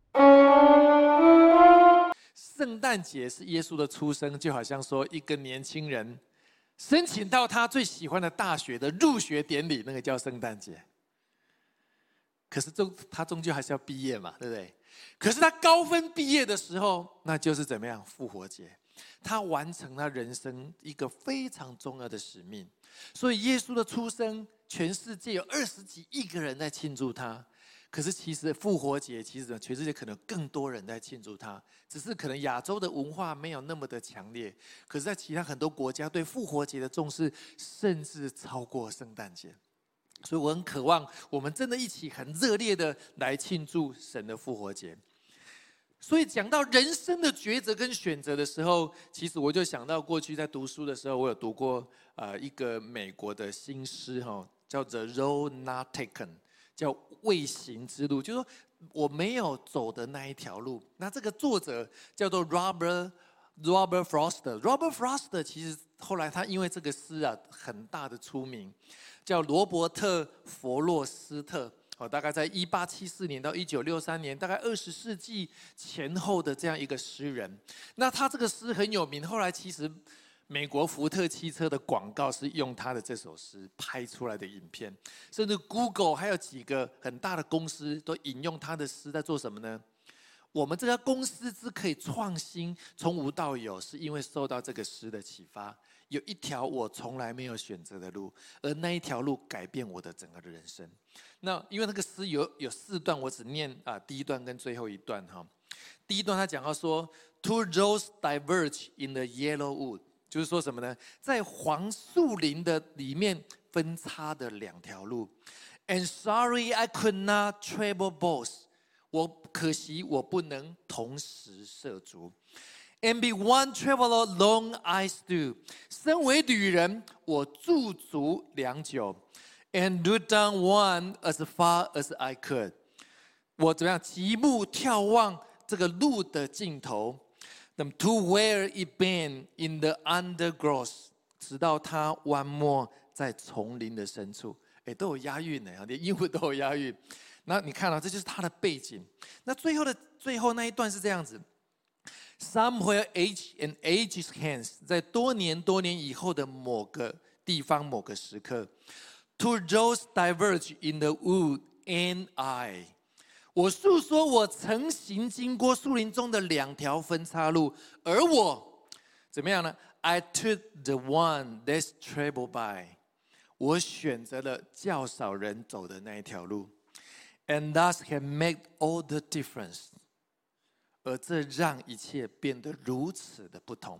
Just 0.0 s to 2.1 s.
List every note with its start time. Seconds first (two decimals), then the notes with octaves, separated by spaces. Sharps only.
0.16 C#4
0.50 D4
1.19 E4
1.53 F4